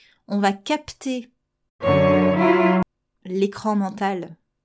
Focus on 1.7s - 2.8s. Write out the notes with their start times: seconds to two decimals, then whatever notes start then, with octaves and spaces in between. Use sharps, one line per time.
1.84 F#2 D3 C#5
2.35 F#3 E4 F4